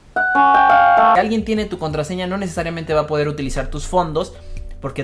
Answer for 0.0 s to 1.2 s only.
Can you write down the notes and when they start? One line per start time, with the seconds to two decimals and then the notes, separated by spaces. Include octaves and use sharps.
0.16 F#5
0.35 C#4
0.54 G5
0.69 F5
0.97 A3